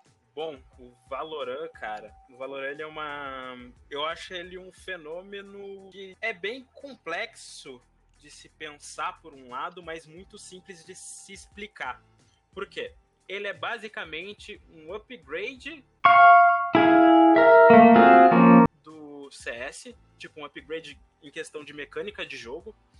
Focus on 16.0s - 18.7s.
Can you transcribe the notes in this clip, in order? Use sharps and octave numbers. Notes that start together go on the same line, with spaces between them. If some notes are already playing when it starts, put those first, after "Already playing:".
F5 C#6
E4 G#4 F5
A#4 E5
A3 A#3
C4 F4 F#4 G#4
F3 A#3 C#4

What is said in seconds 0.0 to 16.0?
Bom, o Valorant, cara, o Valorant ele é uma. Eu acho ele um fenômeno que é bem complexo de se pensar por um lado, mas muito simples de se explicar. Por quê? Ele é basicamente um upgrade